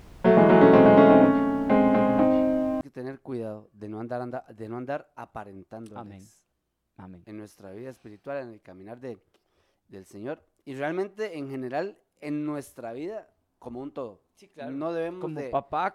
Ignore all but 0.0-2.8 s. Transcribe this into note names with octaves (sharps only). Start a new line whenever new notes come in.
F#3 A3
E3 G#3
F#3 A3
A3 C#4
G#3 C4
G#3 C4
A3 C#4
C4 D#4
A3 C#4
G#3 C4
G#3 C4
C4 D#4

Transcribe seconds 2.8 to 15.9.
que tener cuidado de no andar, anda- de no andar aparentando. Amén. Amén. En nuestra vida espiritual, en el caminar de, del Señor. Y realmente, en general, en nuestra vida, como un todo. Sí, claro. No debemos Como de... papá,